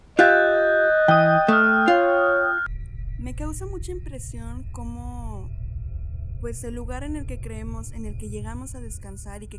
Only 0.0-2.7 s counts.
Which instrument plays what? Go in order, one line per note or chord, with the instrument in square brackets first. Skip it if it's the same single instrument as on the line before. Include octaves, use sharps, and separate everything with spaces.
[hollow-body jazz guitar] F4 G4 E5 [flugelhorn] D#5 [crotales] F#6 G6 A6
[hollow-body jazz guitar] E3 [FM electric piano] G5 D#6
[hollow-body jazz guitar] A3 [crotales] F6 F#6
[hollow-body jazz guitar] F4 [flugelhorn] C#5